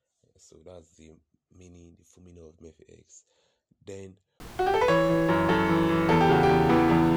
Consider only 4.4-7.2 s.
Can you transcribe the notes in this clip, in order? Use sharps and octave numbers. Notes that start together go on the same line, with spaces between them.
F#4
G4
A4
B4
E3 C#5
E3
F#2
F#2 A4
E3
E3
E2 A4
G4
C#3 F#4
G4
E2
E3 B3
E2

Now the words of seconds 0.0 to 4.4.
So that's the meaning, the full meaning of Murphy X. Then,